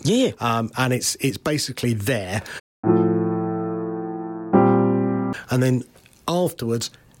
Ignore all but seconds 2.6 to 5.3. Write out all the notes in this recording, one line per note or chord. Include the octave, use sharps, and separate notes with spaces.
A2 F3 A3
A#2 G3 C4 G4